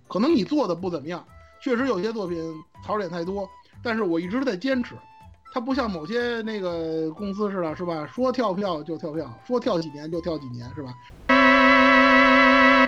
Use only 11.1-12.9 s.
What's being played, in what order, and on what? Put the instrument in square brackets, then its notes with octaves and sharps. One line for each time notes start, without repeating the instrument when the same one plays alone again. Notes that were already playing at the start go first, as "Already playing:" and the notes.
[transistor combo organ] C4 C#5 E5 B5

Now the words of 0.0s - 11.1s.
可能你做的不怎么样，确实有些作品槽点太多，但是我一直在坚持。它不像某些那个公司似的，是吧？说跳票就跳票，说跳几年就跳几年，是吧？